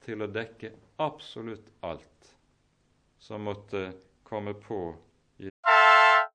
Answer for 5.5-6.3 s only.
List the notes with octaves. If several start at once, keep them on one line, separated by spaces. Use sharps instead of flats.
A4 E5 F5 G5 A5 C6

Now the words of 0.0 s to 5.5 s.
til å dekke absolutt alt som måtte komme på i